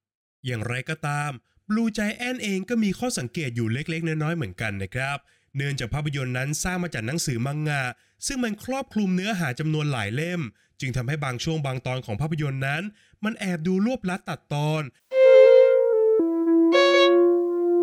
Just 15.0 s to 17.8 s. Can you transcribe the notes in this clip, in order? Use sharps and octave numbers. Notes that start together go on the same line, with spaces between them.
C5
A#4
A4
A#4
A4
E4
E4
F4 C#5